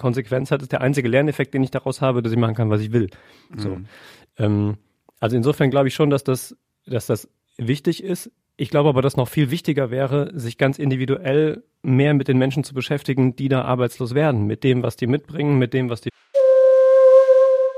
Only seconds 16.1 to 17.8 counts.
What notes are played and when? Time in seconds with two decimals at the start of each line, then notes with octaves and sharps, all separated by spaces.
16.35 C#5
16.40 C5